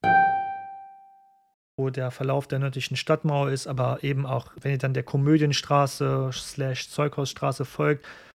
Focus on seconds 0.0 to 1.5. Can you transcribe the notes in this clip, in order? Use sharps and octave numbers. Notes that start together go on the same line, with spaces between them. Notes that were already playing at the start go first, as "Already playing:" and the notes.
G5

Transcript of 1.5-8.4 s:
wo der Verlauf der nördlichen Stadtmauer ist, aber eben auch, wenn ihr dann der Komödienstraße slash Zeughausstraße folgt,